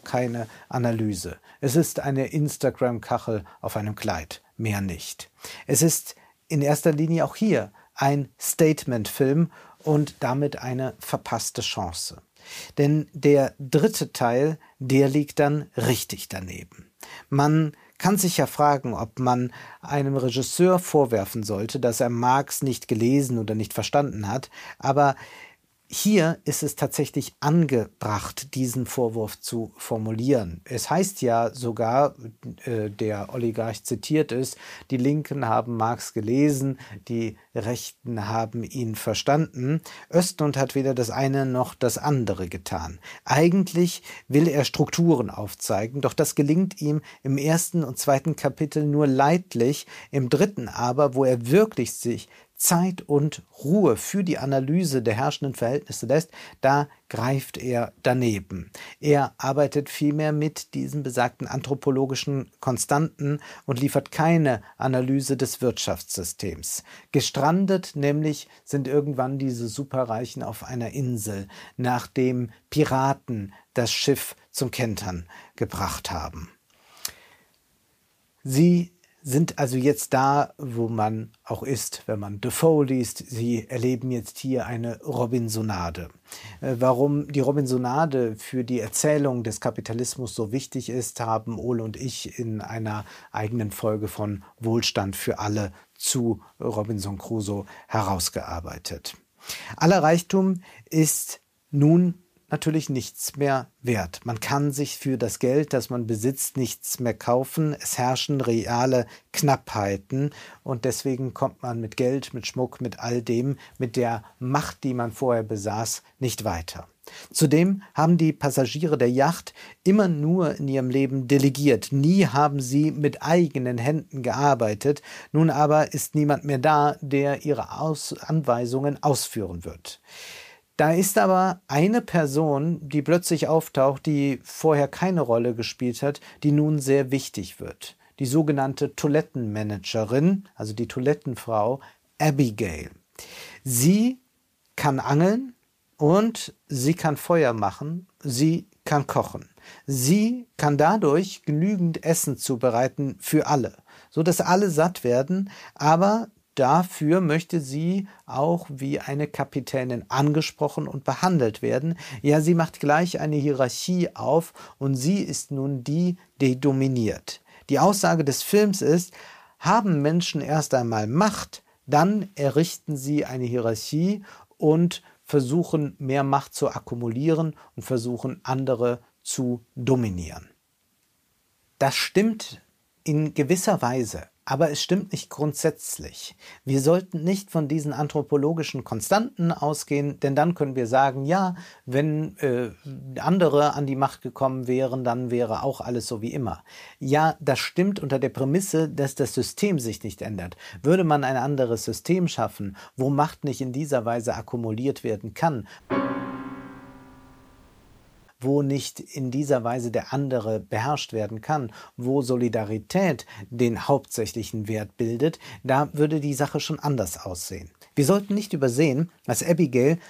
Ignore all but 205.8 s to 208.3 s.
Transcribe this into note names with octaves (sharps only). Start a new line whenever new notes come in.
B1 C3 G3 C#4 C#5 C#6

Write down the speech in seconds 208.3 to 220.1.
wo nicht in dieser Weise der andere beherrscht werden kann, wo Solidarität den hauptsächlichen Wert bildet, da würde die Sache schon anders aussehen. Wir sollten nicht übersehen, dass Abigail